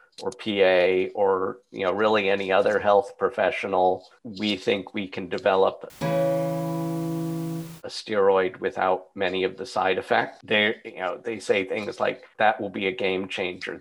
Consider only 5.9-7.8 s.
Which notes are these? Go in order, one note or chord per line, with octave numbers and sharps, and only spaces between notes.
C#3 E3